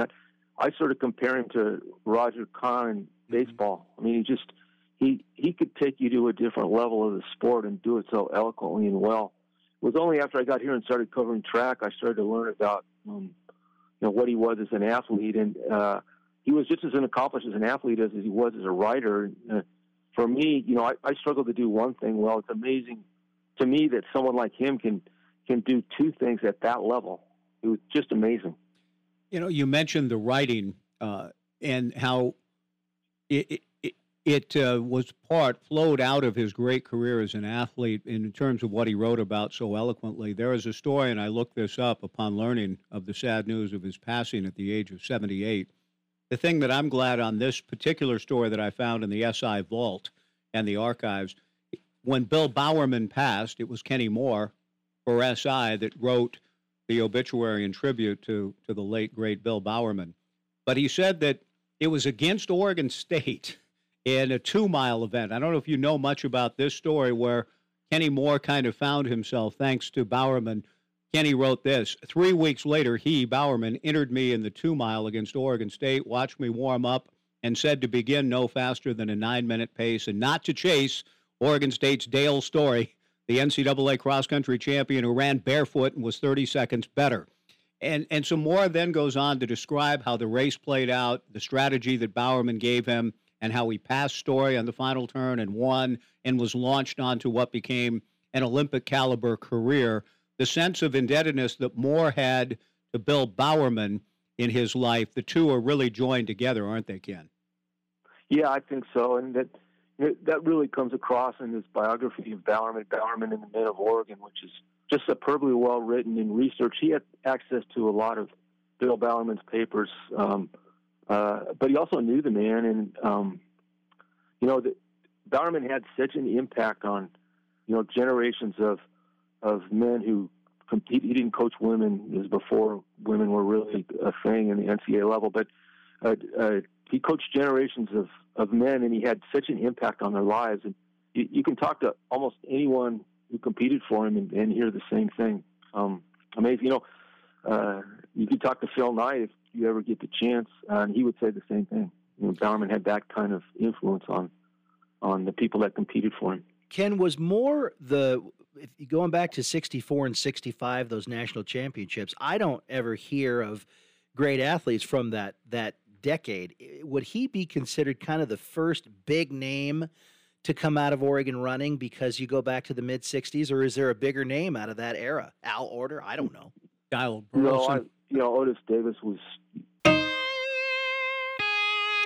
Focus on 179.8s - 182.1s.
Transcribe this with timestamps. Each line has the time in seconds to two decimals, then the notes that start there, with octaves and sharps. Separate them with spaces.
179.86 D#4 C5
181.40 G#4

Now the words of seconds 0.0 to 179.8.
I, I sort of compare him to Roger Kahn in baseball. I mean, he just he he could take you to a different level of the sport and do it so eloquently and well. It was only after I got here and started covering track I started to learn about um, you know what he was as an athlete, and uh, he was just as accomplished as an athlete as, he was as a writer. Uh, for me, you know, I, I struggle to do one thing well. It's amazing to me that someone like him can can do two things at that level. It was just amazing. You know, you mentioned the writing uh, and how it it, it, uh, was part flowed out of his great career as an athlete in terms of what he wrote about so eloquently. There is a story, and I looked this up upon learning of the sad news of his passing at the age of 78. The thing that I'm glad on this particular story that I found in the SI vault and the archives, when Bill Bowerman passed, it was Kenny Moore for SI that wrote the obituary and tribute to, to the late, great Bill Bowerman. But he said that it was against Oregon State in a two mile event. I don't know if you know much about this story where Kenny Moore kind of found himself thanks to Bowerman. Kenny wrote this Three weeks later, he, Bowerman, entered me in the two mile against Oregon State, watched me warm up, and said to begin no faster than a nine minute pace and not to chase Oregon State's Dale Story, the NCAA cross country champion who ran barefoot and was 30 seconds better. And, and so Moore then goes on to describe how the race played out, the strategy that Bowerman gave him, and how he passed Story on the final turn and won and was launched onto what became an Olympic caliber career. The sense of indebtedness that Moore had to Bill Bowerman in his life, the two are really joined together, aren't they, Ken? Yeah, I think so, and that that really comes across in this biography of Bowerman, Bowerman and the Men of Oregon, which is just superbly well written and researched. He had access to a lot of Bill Bowerman's papers. Um, uh, but he also knew the man, and um, you know, the, Bowerman had such an impact on you know generations of of men who compete. He didn't coach women; it was before women were really a thing in the NCAA level, but uh, uh, he coached generations of of men, and he had such an impact on their lives. And you, you can talk to almost anyone who competed for him and, and hear the same thing. Um, amazing, you know. Uh, you could talk to Phil Knight if you ever get the chance, uh, and he would say the same thing. You know, Bowerman had that kind of influence on on the people that competed for him. Ken was Moore the if going back to 64 and 65 those national championships i don't ever hear of great athletes from that that decade. Would he be considered kind of the first big name to come out of Oregon running because you go back to the mid 60s or is there a bigger name out of that era? Al Order I don't know. Dial no I, you know Otis Davis was you